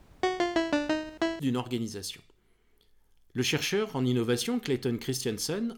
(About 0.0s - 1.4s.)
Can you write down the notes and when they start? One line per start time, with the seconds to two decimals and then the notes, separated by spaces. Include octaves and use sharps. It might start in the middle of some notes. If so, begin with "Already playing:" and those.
0.23 F#4
0.40 F4
0.56 E4
0.73 D4
0.89 D#4
1.22 E4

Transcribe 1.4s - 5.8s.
d'une organisation? Le chercheur en innovation Clayton Christensen